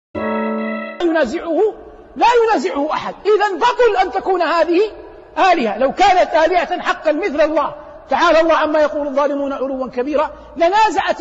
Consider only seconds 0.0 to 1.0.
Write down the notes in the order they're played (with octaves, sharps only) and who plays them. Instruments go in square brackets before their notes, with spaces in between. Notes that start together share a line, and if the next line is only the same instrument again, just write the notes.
[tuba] A3 [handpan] D#4 F#4 C#5 [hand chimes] D5 B5 E6 [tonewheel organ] E5
[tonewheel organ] E5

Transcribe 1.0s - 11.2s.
ينازعه لا ينازعه أحد. إذا بطل أن تكون هذه آلهة. لو كانت آلهة حقا مثل الله. تعالى الله عما يقول الظالمون علوا كبيرا. لنازعت